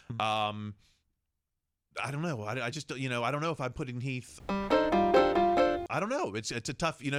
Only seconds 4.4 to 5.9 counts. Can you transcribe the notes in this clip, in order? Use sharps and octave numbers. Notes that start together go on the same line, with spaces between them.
G3
D4 D#4 A4 C5
G3 F4
D4 G4 A4 C5
G3 F4
D4 A4 C5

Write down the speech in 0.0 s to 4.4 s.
Mm-hmm. Um, I don't know. I, I just you know I don't know if I'm putting Heath.